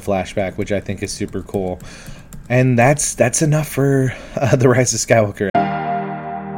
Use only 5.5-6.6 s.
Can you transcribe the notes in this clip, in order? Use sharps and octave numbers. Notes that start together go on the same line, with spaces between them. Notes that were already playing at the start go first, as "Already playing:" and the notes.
D#2 D#3 G3 F5